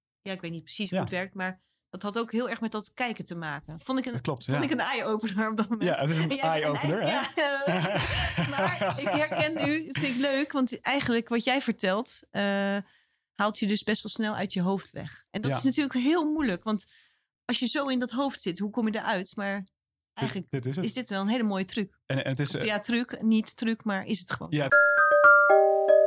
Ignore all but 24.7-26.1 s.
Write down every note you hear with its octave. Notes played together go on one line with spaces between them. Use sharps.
D5 F6 G#6
D#6 G6
D5
D6 F6
G4 D#5 G5
D5 D#5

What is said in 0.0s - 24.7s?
Ja, ik weet niet precies hoe het werkt, maar dat had ook heel erg met dat kijken te maken. Vond ik een, dat klopt. vond ja. ik een eye-opener op dat moment. Ja, het is een eye-opener, ja, maar ik herken nu, het vind ik leuk, want eigenlijk wat jij vertelt, eh, haalt je dus best wel snel uit je hoofd weg. En dat Ja. is natuurlijk heel moeilijk, want als je zo in dat hoofd zit, hoe kom je eruit? Maar eigenlijk dit, dit is dit wel een hele mooie truc. en, en het is, Of eh, ja, truc, niet truc, maar is het gewoon ja,